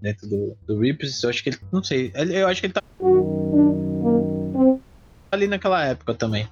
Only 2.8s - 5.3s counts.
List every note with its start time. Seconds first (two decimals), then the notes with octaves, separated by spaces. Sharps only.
3.02 F#2 D#3 F#4
3.53 D4
4.03 A#3
4.54 C4